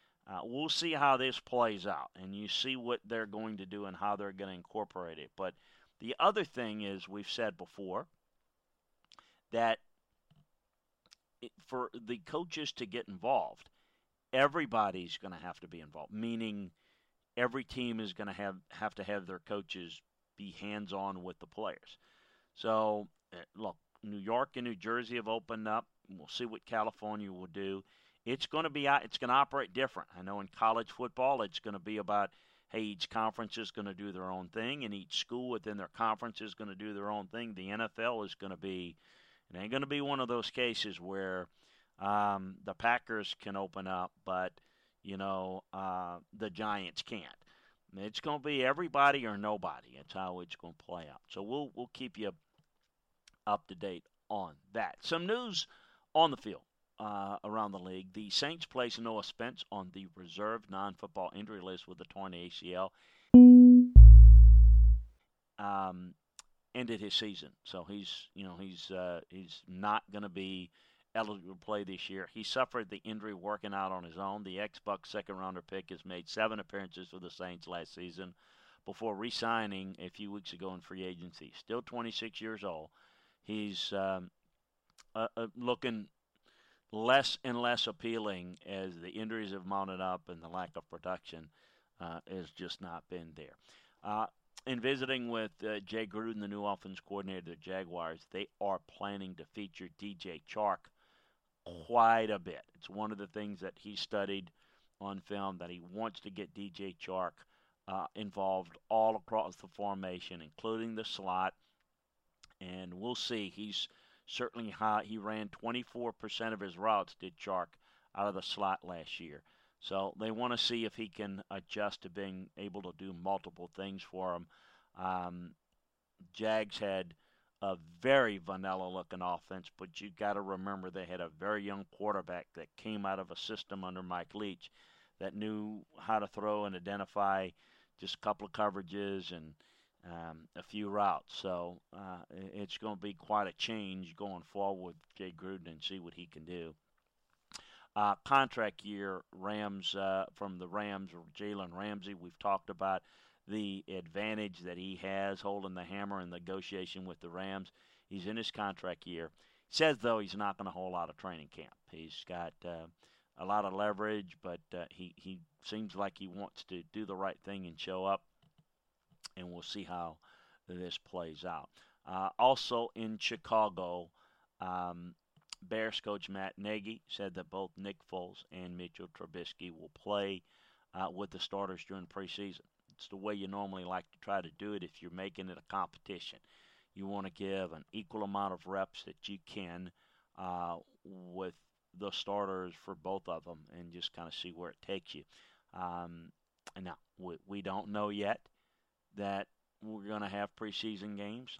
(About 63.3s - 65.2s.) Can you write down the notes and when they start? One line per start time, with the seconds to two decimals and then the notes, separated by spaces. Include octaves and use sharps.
63.34 B3
63.96 A1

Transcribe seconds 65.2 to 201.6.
Um, ended his season, so he's you know he's uh, he's not going to be eligible to play this year. He suffered the injury working out on his own. The ex-Buc second-rounder pick has made seven appearances for the Saints last season before re-signing a few weeks ago in free agency. Still 26 years old. He's um, uh, uh, looking less and less appealing as the injuries have mounted up and the lack of production uh, has just not been there. Uh, in visiting with uh, Jay Gruden, the new offense coordinator of the Jaguars, they are planning to feature DJ Chark quite a bit. It's one of the things that he studied on film that he wants to get DJ Chark uh, involved all across the formation, including the slot. And we'll see. He's certainly high. He ran 24% of his routes, did Chark, out of the slot last year. So they want to see if he can adjust to being able to do multiple things for him. Um, Jags had a very vanilla looking offense, but you got to remember they had a very young quarterback that came out of a system under Mike Leach that knew how to throw and identify just a couple of coverages and um, a few routes. So uh, it's going to be quite a change going forward Jay Gruden and see what he can do. Uh, contract year Rams uh, from the Rams, Jalen Ramsey. We've talked about the advantage that he has holding the hammer in negotiation with the Rams. He's in his contract year. Says though he's not going to hold out of training camp. He's got uh, a lot of leverage, but uh, he he seems like he wants to do the right thing and show up. And we'll see how this plays out. Uh, also in Chicago, um, Bears coach Matt Nagy said that both Nick Foles and Mitchell Trubisky will play uh, with the starters during preseason. It's the way you normally like to try to do it if you're making it a competition. You want to give an equal amount of reps that you can uh, with the starters for both of them and just kind of see where it takes you. Um, and now, we, we don't know yet that we're going to have preseason games.